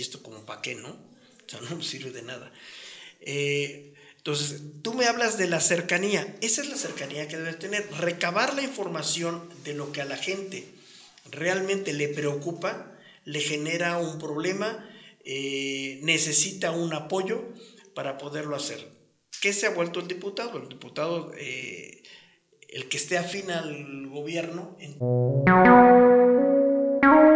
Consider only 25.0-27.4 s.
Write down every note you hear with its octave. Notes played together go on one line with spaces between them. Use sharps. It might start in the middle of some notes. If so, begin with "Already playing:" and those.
Already playing: B2
C#3
F#3
B3
C#4
C#4
D#4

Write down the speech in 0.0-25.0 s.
esto como para qué, no? O sea, no sirve de nada. Eh, entonces, tú me hablas de la cercanía. Esa es la cercanía que debes tener. Recabar la información de lo que a la gente realmente le preocupa, le genera un problema, eh, necesita un apoyo para poderlo hacer. ¿Qué se ha vuelto el diputado? El diputado, eh, el que esté afín al gobierno en